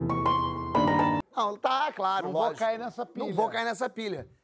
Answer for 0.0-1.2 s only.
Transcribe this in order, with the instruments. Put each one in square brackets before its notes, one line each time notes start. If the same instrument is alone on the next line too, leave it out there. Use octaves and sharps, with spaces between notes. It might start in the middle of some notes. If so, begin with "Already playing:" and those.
Already playing: [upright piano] F1 E2 C3 E3 A3
[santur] C#6
C6
[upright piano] G2 D#3 G3 A#3 D4 [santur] B5
[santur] A#5
A5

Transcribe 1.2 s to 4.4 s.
não, tá, claro, Não vou lógico. cair nessa pilha. Não vou cair nessa pilha.